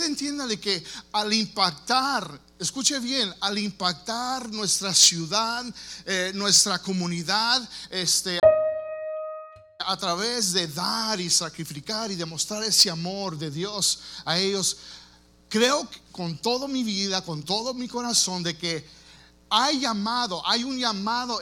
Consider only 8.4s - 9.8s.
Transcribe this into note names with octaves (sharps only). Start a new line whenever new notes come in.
D#5